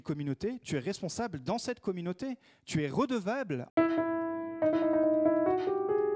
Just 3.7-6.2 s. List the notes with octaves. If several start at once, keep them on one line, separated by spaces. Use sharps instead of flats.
E4
E4
D#4
E4
D#4
D#4
D#4
E4
F#4
G4
G#4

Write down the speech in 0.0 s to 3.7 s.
communauté, tu es responsable dans cette communauté. Tu es redevable